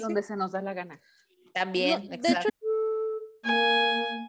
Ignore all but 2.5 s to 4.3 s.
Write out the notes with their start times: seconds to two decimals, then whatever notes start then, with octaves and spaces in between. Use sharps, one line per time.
2.63 A4
3.44 A#3 G#5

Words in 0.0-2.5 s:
donde se nos da la gana. También, No, de exacto.